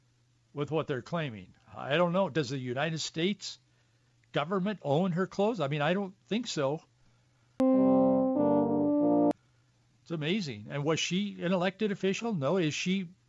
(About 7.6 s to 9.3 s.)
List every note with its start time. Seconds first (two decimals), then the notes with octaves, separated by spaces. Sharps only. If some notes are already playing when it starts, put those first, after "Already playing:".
Already playing: C4
7.74 F2 C3 G3
8.35 G2 D3 G3 A#3 D4
8.67 D4
8.99 A#2 F3 A#3